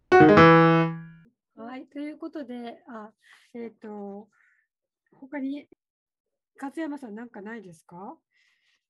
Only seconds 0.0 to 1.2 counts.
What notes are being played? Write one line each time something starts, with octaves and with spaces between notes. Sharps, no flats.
F#4
D#3
G#3
E3